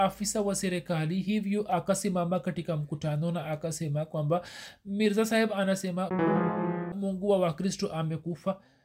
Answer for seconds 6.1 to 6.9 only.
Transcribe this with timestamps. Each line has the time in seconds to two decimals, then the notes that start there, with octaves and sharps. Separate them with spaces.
6.11 F#3
6.19 E3
6.27 G#3
6.35 F3